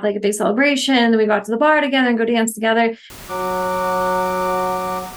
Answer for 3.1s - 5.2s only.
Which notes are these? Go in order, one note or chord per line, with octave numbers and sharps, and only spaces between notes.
F#3 F#4 D6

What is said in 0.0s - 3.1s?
like a big celebration and we go out to the bar together and go dance together